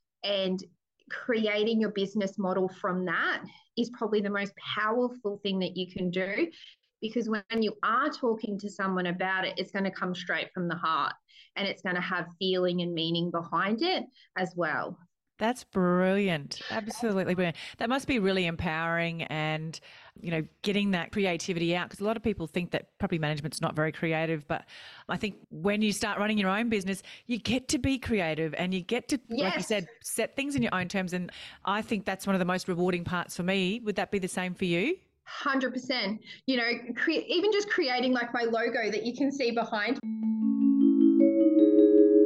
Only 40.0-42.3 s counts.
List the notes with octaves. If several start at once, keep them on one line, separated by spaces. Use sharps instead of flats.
A3
A3
C#4
C#4
E4
E4
C#5
D#4
G#4
G#4
G#4